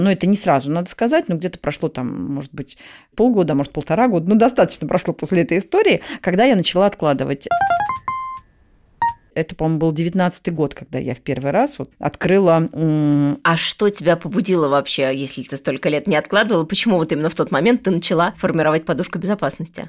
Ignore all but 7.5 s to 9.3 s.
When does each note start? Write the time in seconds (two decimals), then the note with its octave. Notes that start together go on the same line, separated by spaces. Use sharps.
7.51 F5
7.61 G5
7.70 F5
7.80 G#5
7.89 C6
8.08 C6
9.02 A#5